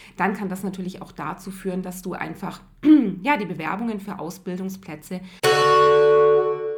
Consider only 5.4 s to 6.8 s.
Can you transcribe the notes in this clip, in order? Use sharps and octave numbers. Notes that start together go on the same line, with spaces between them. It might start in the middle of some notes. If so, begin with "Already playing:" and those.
D3 F#4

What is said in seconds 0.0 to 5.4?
Dann kann das natürlich auch dazu führen, dass du einfach ja, die Bewerbungen für Ausbildungsplätze